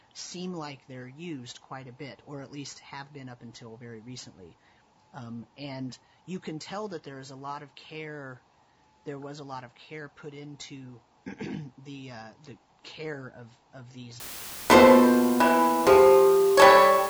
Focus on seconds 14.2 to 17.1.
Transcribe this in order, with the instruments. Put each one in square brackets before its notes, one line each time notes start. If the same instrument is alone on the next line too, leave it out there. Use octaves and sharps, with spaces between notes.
[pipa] B2 A4 C5 [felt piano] A#3 B3 F4
[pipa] E3
[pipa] F3 [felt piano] G4
[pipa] G3 A4 C#5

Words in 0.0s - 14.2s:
seem like they're used quite a bit, or at least have been up until very recently. Um, and you can tell that there is a lot of care. There was a lot of care put into the uh, the care of of these